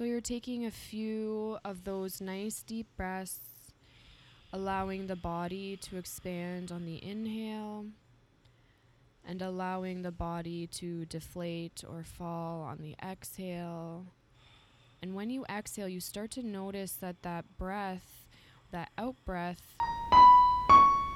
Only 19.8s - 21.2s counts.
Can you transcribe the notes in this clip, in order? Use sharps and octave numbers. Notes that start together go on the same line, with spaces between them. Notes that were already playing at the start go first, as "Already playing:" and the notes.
Already playing: A#5
B5
C#6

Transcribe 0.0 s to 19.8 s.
you're taking a few of those nice deep breaths, allowing the body to expand on the inhale and allowing the body to deflate or fall on the exhale. And when you exhale, you start to notice that that breath, that out breath,